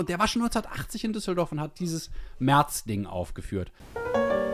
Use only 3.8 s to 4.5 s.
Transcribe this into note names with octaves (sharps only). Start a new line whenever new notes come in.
A#4
B4
A#3 C#5
G3 D5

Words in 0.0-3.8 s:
Und der war schon 1980 in Düsseldorf und hat dieses März-Ding aufgeführt.